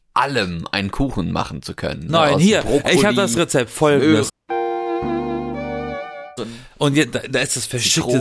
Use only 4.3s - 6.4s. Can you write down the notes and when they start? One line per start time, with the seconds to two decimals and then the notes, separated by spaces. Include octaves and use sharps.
4.50 F4 A#4 G5
5.02 D2 B3
5.57 D5 F#5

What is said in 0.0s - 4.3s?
allem einen Kuchen machen zu können. ne? Nein, hier, Brokkoli, ich habe das Rezept folgendes.